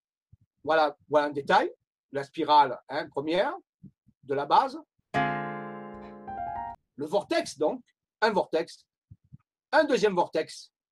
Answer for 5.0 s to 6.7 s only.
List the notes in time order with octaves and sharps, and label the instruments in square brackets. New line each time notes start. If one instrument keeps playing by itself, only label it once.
[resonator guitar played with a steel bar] D3 G#3 C4 F4 [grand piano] F5
[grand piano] G5
F5
G#5
A#5